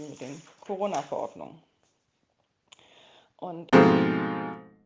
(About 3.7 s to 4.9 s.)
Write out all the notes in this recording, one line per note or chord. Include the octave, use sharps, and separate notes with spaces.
G#2 B2 F3 G#3 A3 C4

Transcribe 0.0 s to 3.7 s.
wie mit den Corona-Verordnungen. Und